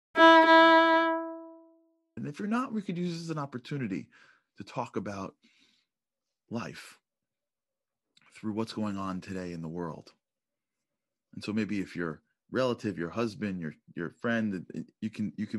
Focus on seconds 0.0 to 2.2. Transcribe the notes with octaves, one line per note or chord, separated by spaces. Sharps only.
E4
E4